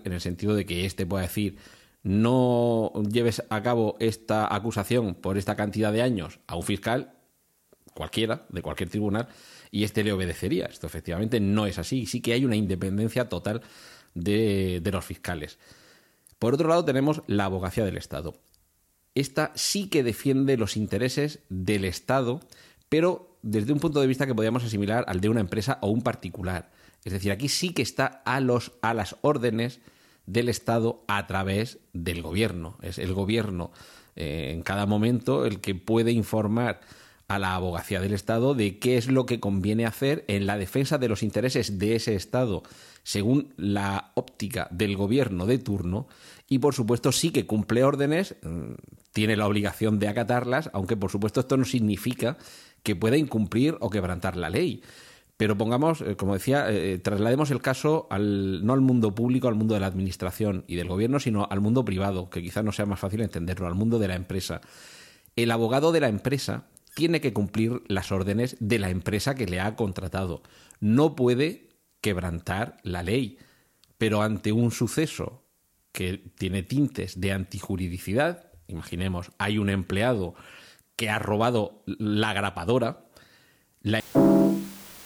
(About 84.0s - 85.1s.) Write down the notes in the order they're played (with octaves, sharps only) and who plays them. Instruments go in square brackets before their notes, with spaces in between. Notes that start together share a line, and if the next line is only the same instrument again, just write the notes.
[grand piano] D#3 G3 C#4 E4